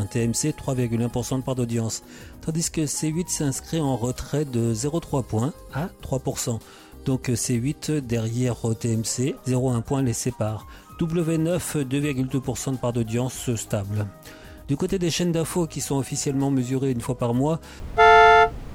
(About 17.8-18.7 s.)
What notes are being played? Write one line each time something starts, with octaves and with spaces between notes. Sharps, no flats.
A4 F5